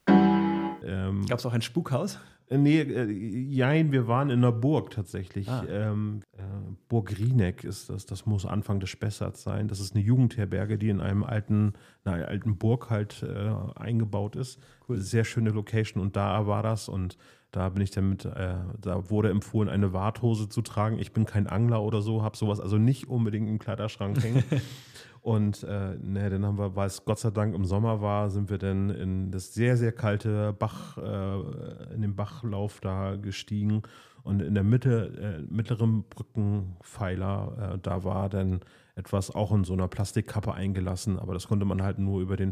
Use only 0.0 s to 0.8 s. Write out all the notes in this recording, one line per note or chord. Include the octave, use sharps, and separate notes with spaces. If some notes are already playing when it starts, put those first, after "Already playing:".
F#2 E3 G3 F#4 G6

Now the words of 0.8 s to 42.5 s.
Ähm, Gab es auch ein Spukhaus? Äh, nee, äh, jein, wir waren in einer Burg tatsächlich. Ah. Ähm, äh, Burg Rieneck ist das. Das muss Anfang des Spessarts sein. Das ist eine Jugendherberge, die in einem alten, einer alten Burg halt äh, eingebaut ist. Cool. Sehr schöne Location und da war das und da bin ich dann mit, äh, da wurde empfohlen, eine Warthose zu tragen. Ich bin kein Angler oder so, habe sowas also nicht unbedingt im Kleiderschrank hängen. Und äh, ne, dann haben wir, weil es Gott sei Dank im Sommer war, sind wir dann in das sehr, sehr kalte Bach, äh, in den Bachlauf da gestiegen. Und in der Mitte, äh, mittleren Brückenpfeiler, äh, da war dann etwas auch in so einer Plastikkappe eingelassen, aber das konnte man halt nur über den